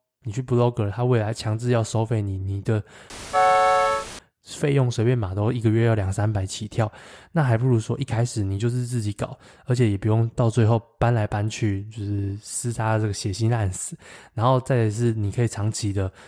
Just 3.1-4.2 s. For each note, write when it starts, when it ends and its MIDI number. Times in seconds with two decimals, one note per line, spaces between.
3.34 4.00 69
3.34 4.00 73
3.34 3.85 78